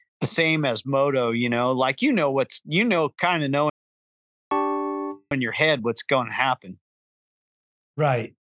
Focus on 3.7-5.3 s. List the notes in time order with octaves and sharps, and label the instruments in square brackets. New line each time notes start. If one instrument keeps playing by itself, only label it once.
[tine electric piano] D4 G4 A5 C#6